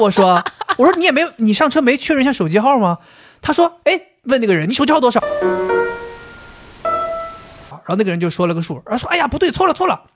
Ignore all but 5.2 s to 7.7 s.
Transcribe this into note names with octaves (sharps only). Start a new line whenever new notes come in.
D5
F#3
A#4
E5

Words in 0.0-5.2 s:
我说，我说你也没有，你上车没确认一下手机号吗？他说，哎，问那个人你手机号多少？